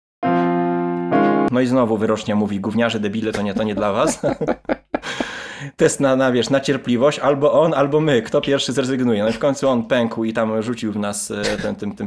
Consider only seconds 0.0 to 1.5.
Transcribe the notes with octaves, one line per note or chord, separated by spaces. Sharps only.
F3 C4 F4
D#3 G#3 C#4 F4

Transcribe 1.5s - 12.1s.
No i znowu wyrocznia mówi, gówniarze, debile, to nie, to nie dla was. Test na, na, wiesz, na cierpliwość, albo on, albo my, kto pierwszy zrezygnuje. No i w końcu on pękł i tam rzucił w nas e, tym, tym, tym